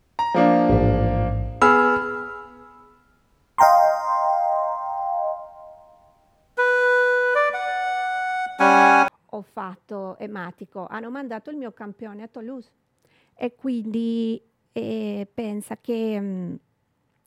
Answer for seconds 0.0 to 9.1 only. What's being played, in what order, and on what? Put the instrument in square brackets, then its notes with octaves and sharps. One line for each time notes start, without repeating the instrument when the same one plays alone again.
[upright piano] A#5
F3 A#3 D4
[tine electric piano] A1 G#2
[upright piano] B3 G#4 [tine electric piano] B5 E6 F6
[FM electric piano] D#5 F5 G5 A#5 C6
[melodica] B4
D5
F#5
G3 C#4 F#5 G#5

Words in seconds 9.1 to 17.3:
ho fatto ematico, hanno mandato il mio campione a Toulouse e quindi eh, pensa che mh, mm,